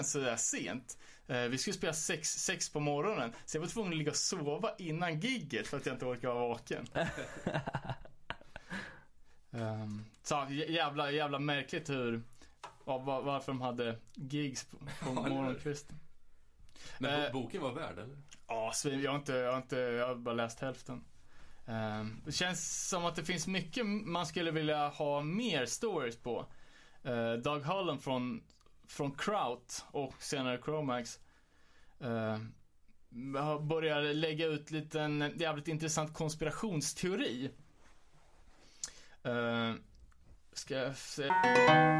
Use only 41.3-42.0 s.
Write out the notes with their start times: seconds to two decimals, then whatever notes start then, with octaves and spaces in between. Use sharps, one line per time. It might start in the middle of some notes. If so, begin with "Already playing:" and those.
Already playing: F#3
41.44 B3
41.55 B4
41.67 D#3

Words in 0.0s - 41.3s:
så där sent. Eh, vi skulle spela 6, 6 på morgonen, så jag var tvungen att ligga och sova innan gigget för att jag inte orkade vara vaken. um, så jä- jävla, jävla märkligt hur, ja, va- varför de hade gigs på, på morgonkvisten. Men Eh, bo- boken var värd eller? Ja. Jag har inte, jag har inte, jag har bara läst hälften. Ehm, det känns som att det finns mycket man skulle vilja ha mer stories på. Ehm, Doug Holland från, från Kraut och senare Chromax ehm, uh, börjar lägga ut lite en jävligt intressant konspirationsteori. Uh, ska jag se